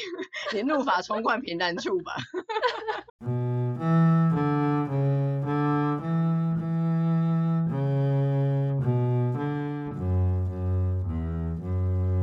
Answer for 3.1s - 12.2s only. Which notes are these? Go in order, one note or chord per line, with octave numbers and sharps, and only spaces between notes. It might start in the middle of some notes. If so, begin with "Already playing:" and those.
B2
E3
D3
C#3
D3
E3
E3
C#3
B2
D3
F#2
F#2
E2
F#2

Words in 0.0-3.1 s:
你怒发冲冠平难处吧。